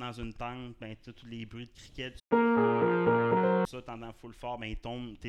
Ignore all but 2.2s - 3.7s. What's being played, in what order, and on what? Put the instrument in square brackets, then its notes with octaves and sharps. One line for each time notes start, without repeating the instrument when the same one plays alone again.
[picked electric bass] A#3 [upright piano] A#4
[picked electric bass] A#2 [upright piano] G#4
[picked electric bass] F3 [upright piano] A#4
[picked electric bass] A#2 [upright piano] A#4
[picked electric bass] F#3 [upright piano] A#4
[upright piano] C5